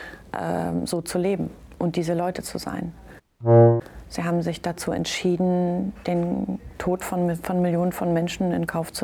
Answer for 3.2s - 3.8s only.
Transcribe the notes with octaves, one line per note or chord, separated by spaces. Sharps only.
A#2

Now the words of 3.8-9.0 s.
Sie haben sich dazu entschieden, den Tod von, von Millionen von Menschen in Kauf zu